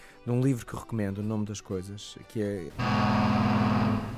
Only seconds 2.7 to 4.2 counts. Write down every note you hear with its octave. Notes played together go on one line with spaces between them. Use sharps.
G#2 B2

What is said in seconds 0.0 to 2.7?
De um livro que recomendo, O Nome das Coisas, que é,